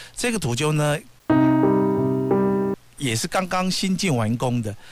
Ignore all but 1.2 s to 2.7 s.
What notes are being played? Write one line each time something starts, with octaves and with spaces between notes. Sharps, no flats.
C3 D#4
G3
C3
G3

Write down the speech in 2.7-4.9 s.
也是刚刚新进完工的，